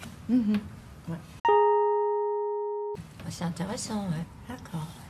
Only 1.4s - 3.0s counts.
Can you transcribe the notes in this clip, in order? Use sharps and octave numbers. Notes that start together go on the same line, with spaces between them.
G#4 A#5